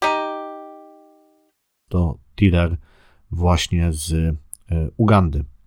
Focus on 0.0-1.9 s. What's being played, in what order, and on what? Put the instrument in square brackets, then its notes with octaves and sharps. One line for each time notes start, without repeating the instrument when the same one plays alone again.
[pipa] D#4 G4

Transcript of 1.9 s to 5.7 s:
to thriller właśnie z e, Ugandy.